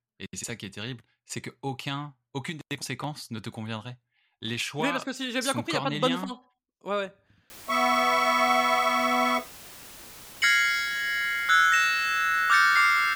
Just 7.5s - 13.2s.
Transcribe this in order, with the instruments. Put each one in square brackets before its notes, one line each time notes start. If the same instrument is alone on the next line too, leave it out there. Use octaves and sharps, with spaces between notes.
[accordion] B3 E5 C#6
[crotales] F6 G#6 A#6 C7 C#7 F#7
E6 F#6 G#6
A#6 E7
D6 F6 G6 A6 C#7
D6 F6 C7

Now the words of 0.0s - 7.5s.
et c'est ça qui est terrible, c'est que aucun, aucune des conséquences ne te conviendrait. Les choix, oui parce que si j'ai bien compris il y a pas de bonne fin ouais ouais